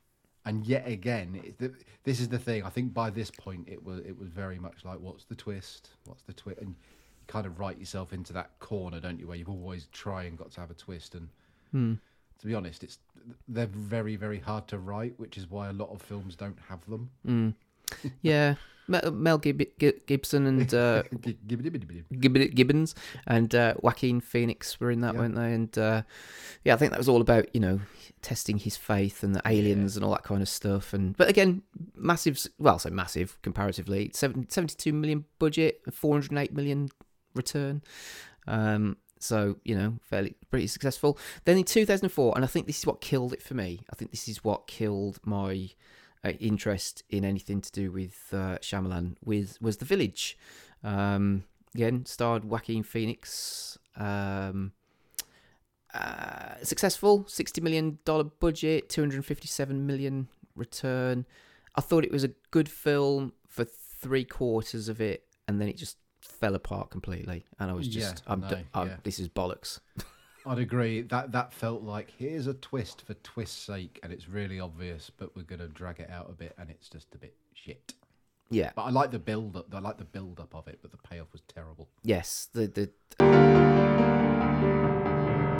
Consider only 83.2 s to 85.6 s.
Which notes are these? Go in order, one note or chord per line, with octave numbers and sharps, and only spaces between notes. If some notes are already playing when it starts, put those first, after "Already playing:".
Already playing: D2 D3 G3 A#3 F4 G4
D3 F4
D2 F4
G3
A#3
D3
D2
G3
E1
D2
E1